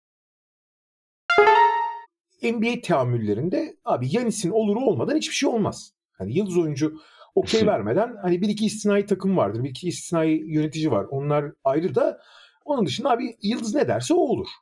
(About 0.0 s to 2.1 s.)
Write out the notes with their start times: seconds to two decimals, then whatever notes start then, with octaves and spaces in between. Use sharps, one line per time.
1.30 F5
1.38 G#4
1.47 A4
1.55 A#5